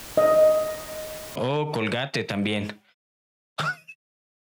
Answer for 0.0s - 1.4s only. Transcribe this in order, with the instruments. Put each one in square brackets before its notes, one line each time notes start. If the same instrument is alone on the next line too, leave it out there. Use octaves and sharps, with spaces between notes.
[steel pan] D#5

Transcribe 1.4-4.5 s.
O colgate también.